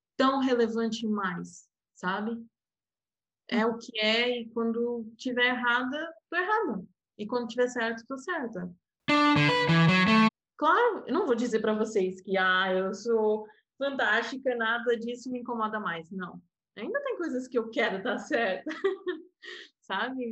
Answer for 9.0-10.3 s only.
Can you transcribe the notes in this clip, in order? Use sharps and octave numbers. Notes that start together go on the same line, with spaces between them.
D4
D3
B4
E3
F#3
A3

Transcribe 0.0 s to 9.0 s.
tão relevante mais, sabe? É o que é e quando estiver errada, estou errada. E quando estiver certa, estou certa.